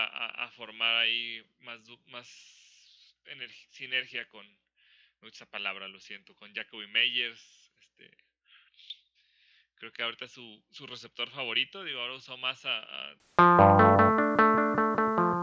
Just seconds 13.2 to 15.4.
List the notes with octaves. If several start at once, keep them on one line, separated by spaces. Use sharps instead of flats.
F3
G2
A3
A3
D4
A3
D4
A3
A3
F3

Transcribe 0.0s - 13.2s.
a, formar ahí más, más sinergia con, esa palabra, lo siento, con Jacoby Meyers. Este, creo que ahorita es su, su receptor favorito. Digo, ahora usó más a,